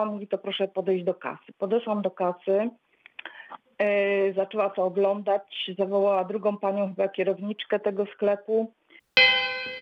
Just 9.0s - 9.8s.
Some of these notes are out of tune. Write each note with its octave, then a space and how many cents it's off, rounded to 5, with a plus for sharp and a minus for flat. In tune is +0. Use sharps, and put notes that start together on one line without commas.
C5 -45 G5 +25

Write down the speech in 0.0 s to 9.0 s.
Mówi, to proszę podejść do kasy. Podeszłam do kasy. y, Zaczęła to oglądać. Zawołała drugą panią, chyba kierowniczkę tego sklepu.